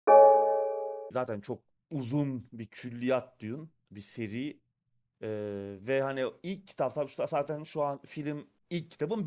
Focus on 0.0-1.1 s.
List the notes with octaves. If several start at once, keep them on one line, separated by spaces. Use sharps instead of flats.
G#4 A4 C#5 D#5 G#5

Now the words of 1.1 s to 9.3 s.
zaten çok uzun bir külliyat diyorsun. Bir seri. Ee, ve hani ilk kitap zaten şu an film ilk kitabın